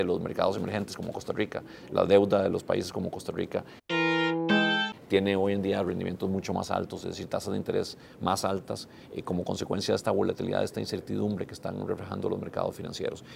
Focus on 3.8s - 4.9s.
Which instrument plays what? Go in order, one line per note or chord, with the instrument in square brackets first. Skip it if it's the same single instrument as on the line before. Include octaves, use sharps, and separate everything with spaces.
[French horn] E3 [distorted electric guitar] F4 [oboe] A#4
[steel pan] G#3 [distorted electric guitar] A4 [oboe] G5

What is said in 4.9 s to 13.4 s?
tiene hoy en día rendimientos mucho más altos, es decir, tasas de interés más altas, eh, como consecuencia de esta volatilidad, de esta incertidumbre que están reflejando los mercados financieros.